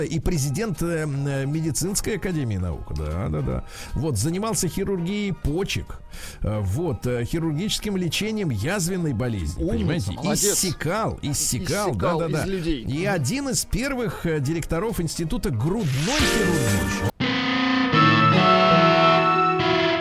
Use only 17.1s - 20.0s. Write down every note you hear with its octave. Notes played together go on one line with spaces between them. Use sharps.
C4 B4
A2 D#3 E6
F#3 F#4 G#4 E5
E3
E4 F4